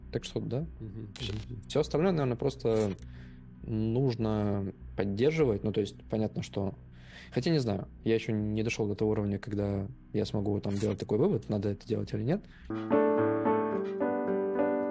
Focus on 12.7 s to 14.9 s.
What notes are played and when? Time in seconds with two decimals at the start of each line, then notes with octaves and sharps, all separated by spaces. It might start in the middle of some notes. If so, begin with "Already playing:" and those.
Already playing: A2
12.90 A3 D4 A4
13.18 A2
13.45 A3 D4 A4
13.73 G3
14.01 B3 D4
14.28 G3
14.55 B3 D4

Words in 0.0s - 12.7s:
Так что, да. Все, все остальное, наверное, просто нужно поддерживать. Ну, то есть, понятно, что Хотя не знаю, я еще не дошел до того уровня, когда я смогу там делать такой вывод, надо это делать или нет.